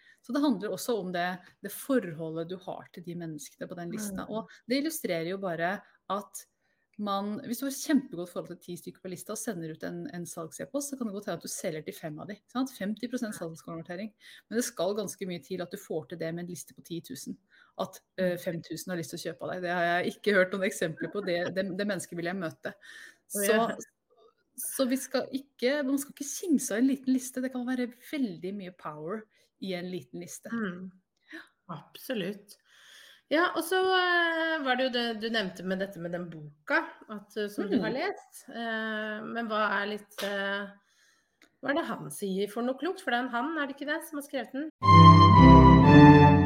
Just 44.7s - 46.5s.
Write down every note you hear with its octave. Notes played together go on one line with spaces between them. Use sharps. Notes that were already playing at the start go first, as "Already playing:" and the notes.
G2 E3 C6
C2 C3 E3 B5
F#2 D3 A5